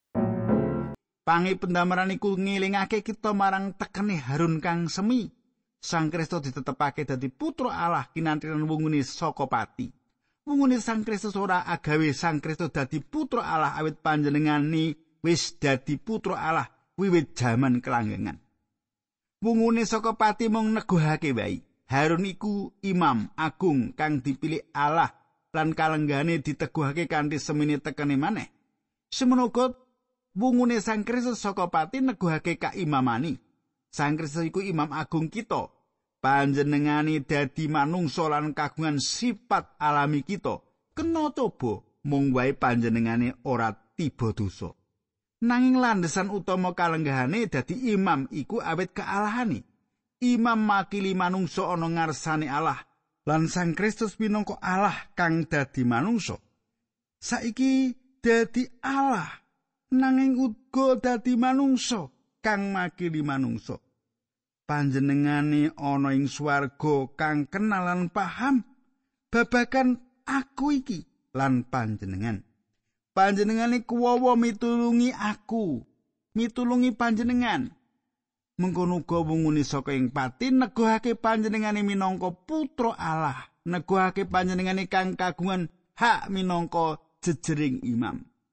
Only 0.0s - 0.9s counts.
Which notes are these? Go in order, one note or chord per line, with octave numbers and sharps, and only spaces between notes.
A#1 A2 F#3
D2 C#3 F3 A3 C4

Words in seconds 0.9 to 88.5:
Pange pendamaran iku ngilingake kita marang tekene Harun kang semi. Sang Kristus ditetepake dadi putra Allah kinantiran wungune saka pati. Wungune Sang Kristus ora agawe Sang Kristus dadi putra Allah awit panjenengani wis dadi putra Allah wiwit jaman kelanggengan. Wungune saka pati mung neguhake wae. Harun iku imam agung kang dipilih Allah lan kalenggane diteguhake kanthi semene tekene maneh. Semono wungune Sang Kristus saka pati neguhake kaimamani. Sang Kristus iku imam agung kita. Panjenengani dadi manungsa lan kagungan sifat alami kita kena coba mung wae panjenengane ora tiba dosa. Nanging landesan utama kalenggahane dadi imam iku awet kealahane imam makili manungsa ana ngarsane Allah lan Sang Kristus minangka Allah kang dadi manungsa. Saiki dadi Allah nanging uga dadi manungsa kang makili manungsa panjenengane ana ing swarga kang kenalan paham babagan aku iki lan panjenengan. Panjenengane kuwawa mitulungi aku mitulungi panjenengan. Mengkono uga wungune saka ing pati negohake panjenengane minangka putra Allah negohake panjenengane kang kagungan hak minangka jejering imam.